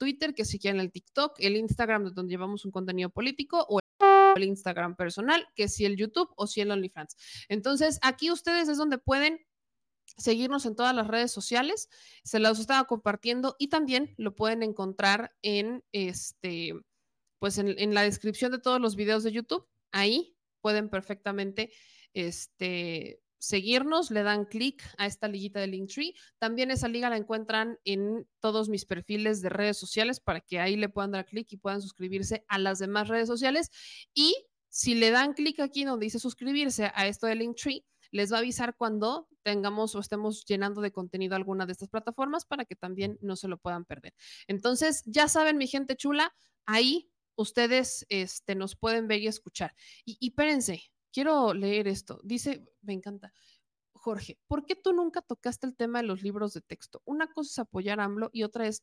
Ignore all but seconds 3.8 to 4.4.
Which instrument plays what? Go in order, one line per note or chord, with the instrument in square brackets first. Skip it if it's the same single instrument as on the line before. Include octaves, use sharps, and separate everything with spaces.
[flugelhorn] G4